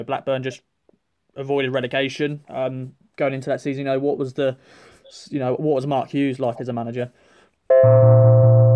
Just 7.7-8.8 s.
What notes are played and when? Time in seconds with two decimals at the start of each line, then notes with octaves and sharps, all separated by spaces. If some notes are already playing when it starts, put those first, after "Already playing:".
Already playing: C5 E5
7.83 A#2
8.03 A#2
8.24 A#2
8.44 A#2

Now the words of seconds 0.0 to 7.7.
Blackburn just avoided relegation. Um, going into that season, you know, what was the, you know, what was Mark Hughes like as a manager?